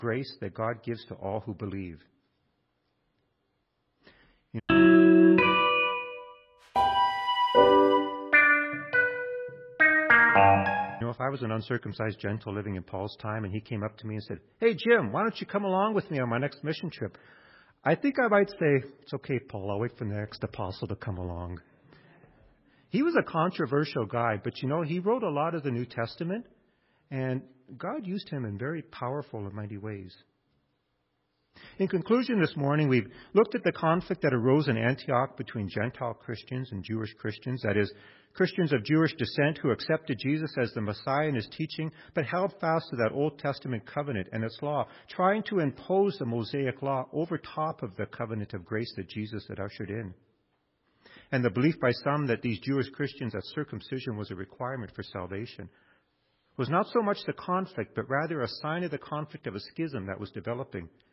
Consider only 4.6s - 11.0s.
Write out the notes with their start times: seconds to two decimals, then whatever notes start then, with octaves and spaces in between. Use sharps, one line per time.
4.70 F#3 E4
5.38 B4 D5
6.76 G5 B5
7.55 D4 G4 B4
8.33 D4
8.93 B4
9.80 D#4
10.10 A#3
10.35 G2
10.66 G#5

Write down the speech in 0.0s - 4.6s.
grace that God gives to all who believe. You